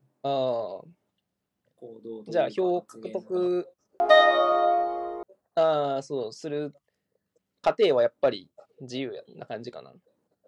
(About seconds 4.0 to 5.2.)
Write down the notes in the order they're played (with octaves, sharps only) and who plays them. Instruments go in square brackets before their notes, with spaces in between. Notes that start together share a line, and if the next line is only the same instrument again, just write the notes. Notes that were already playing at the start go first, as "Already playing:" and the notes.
Already playing: [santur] G#3 A#3 C#4 F4 G#4 F5
[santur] D#4 [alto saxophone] D#5
[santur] C#5 F5
G#3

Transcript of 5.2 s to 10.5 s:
ああ、そう、する過程はやっぱり自由な感じかな。